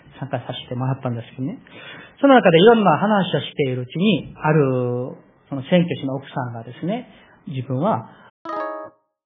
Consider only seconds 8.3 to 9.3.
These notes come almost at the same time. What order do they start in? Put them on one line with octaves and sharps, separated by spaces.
E4 D#5 G#4 D#4 C#5